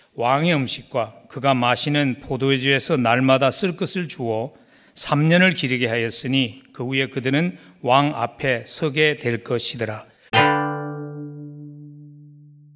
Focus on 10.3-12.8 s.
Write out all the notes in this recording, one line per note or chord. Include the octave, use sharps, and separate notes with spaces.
D3 D4 B4 F5 G5 A5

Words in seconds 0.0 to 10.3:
왕의 음식과 그가 마시는 포도주에서 날마다 쓸 것을 주어 3년을 기르게 하였으니 그 후에 그들은 왕 앞에 서게 될 것이더라.